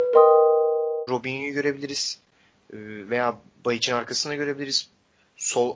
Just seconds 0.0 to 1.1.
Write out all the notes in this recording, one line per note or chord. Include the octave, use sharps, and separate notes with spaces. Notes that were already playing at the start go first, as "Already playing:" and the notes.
Already playing: B4
A#4 D#5 G5 C6 D#6